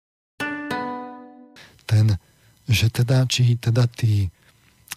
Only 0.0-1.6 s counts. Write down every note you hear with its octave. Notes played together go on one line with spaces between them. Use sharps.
D4
B3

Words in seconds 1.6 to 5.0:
ten, že teda, či teda tí,